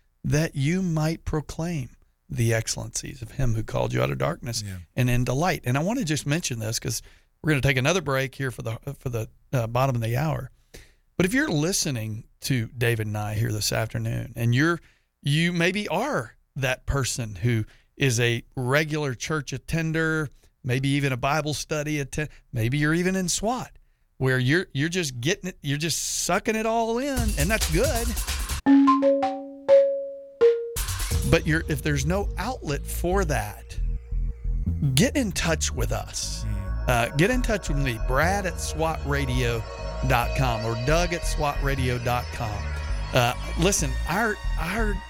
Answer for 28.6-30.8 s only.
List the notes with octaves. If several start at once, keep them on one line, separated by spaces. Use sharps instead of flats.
C#4
C6
C#5
G5
C#5
A#4